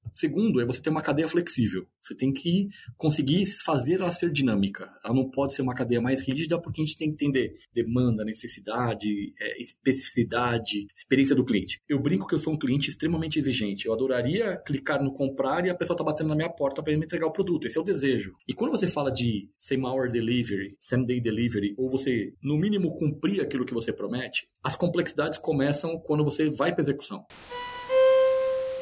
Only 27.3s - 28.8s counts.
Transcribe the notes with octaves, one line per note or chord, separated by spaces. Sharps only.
B4
C5